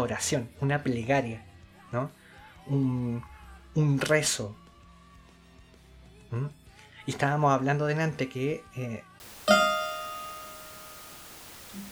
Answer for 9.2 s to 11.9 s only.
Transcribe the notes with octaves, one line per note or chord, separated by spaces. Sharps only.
D#5 F5